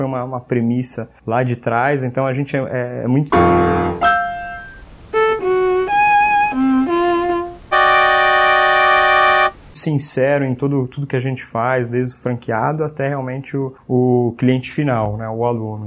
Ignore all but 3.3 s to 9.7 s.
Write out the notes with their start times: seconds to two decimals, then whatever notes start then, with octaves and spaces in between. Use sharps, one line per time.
3.32 D#1 F2 F4 C#6
4.01 F5 E6 G6
5.14 A4
5.42 F#4
5.91 G#5
6.55 C4
6.89 F4
7.72 F#4 D5 D#5 G5 D6